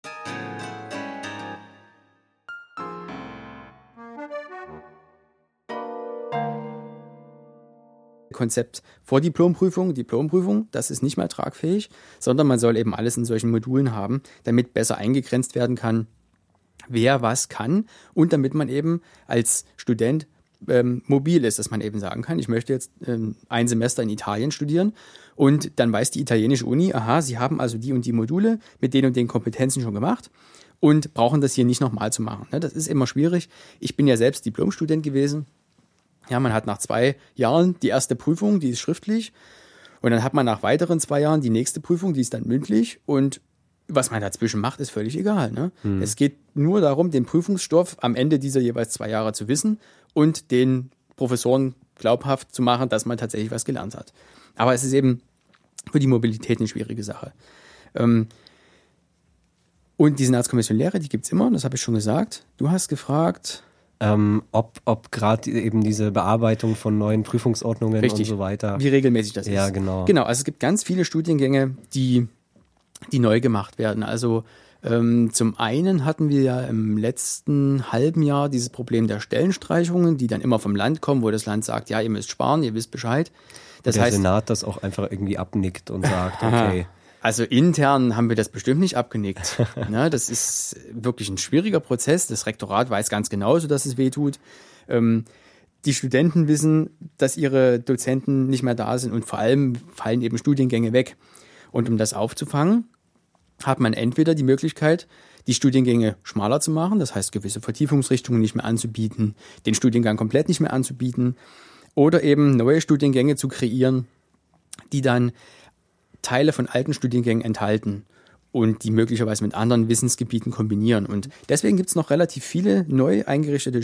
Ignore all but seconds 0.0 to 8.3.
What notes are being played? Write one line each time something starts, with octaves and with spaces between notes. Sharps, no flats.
A#4 D#5 G#5 A5
A2 C#3 F3 F#3 B3 G#5
C5 E5 F#5
G3 G#3 C#4 E4 B4
G#2 G4 G#4 A#4 A5 A#5
F3
F6
D#2 F3 G#4 C6 E6
C2 A2 C4
A#3
D4
D5
F#4
D#2
A#3 D4 F#4 B4 D#5 B5
D3 A3 E4 F5 A#5